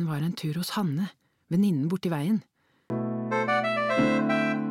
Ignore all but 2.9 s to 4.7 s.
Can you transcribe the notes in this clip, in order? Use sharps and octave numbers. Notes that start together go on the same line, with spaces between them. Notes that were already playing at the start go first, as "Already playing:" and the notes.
Already playing: B2 A3 E4
A4 C5
D5 F#5
E5
D5
C5 E5
D3 A3 C4 E4
E5 G5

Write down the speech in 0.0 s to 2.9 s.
hun var en tur hos Hanne, venninnen borti veien?